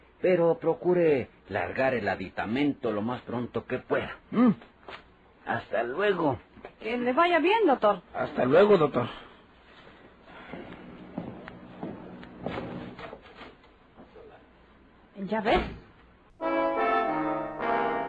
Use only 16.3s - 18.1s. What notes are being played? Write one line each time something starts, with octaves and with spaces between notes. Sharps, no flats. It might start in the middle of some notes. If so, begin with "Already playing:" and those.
B1 C#4 E4
A3 C4 F4 G4 A4
A2 D#3 D#4
C#2 C3 E3 A#3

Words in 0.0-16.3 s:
pero procure largar el aditamento lo más pronto que pueda. Hasta luego. Que le vaya bien, doctor. Hasta luego, doctor. ¿Ya ves?